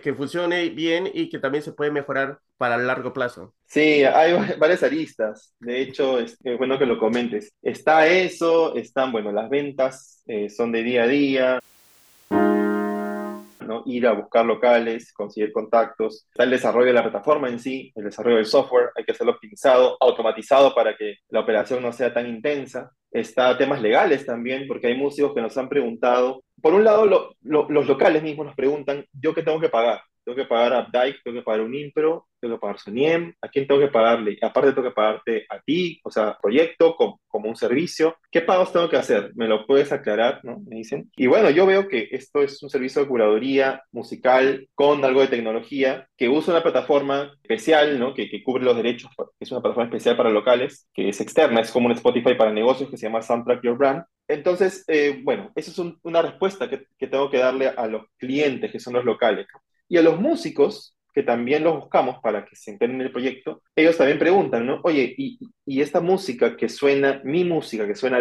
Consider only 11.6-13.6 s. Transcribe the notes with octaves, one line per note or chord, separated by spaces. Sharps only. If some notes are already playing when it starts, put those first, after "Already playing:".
G#3 D#4 F4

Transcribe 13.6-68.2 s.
¿no? Ir a buscar locales, conseguir contactos. Está el desarrollo de la plataforma en sí, el desarrollo del software, hay que hacerlo optimizado, automatizado para que la operación no sea tan intensa. Está temas legales también, porque hay músicos que nos han preguntado. Por un lado, los locales mismos nos preguntan, ¿yo qué tengo que pagar? tengo que pagar a Updike, tengo que pagar un Impro, tengo que pagar Soniem, ¿a quién tengo que pagarle? Aparte tengo que pagarte a ti, o sea, proyecto como, como, un servicio. ¿Qué pagos tengo que hacer? ¿Me lo puedes aclarar? ¿no? Me dicen. Y bueno, yo veo que esto es un servicio de curaduría musical con algo de tecnología que usa una plataforma especial, ¿no? Que, que cubre los derechos, es una plataforma especial para locales, que es externa, es como un Spotify para negocios que se llama Soundtrack Your Brand. Entonces, eh, bueno, esa es una respuesta que, tengo que darle a los clientes, que son los locales. Y a los músicos, que también los buscamos para que se enteren en el proyecto, ellos también preguntan, ¿no? Oye, ¿y, esta música que suena, mi música que suena